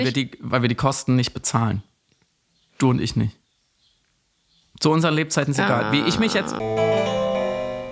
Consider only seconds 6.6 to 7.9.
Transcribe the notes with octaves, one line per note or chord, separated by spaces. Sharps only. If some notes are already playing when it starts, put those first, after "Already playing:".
Already playing: A2
E3 E4
G3 D4
C4
B2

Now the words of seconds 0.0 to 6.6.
meine wir, ich. die, weil wir die Kosten nicht bezahlen. Du und ich nicht. Zu unseren Lebzeiten ist egal. Wie ich mich jetzt,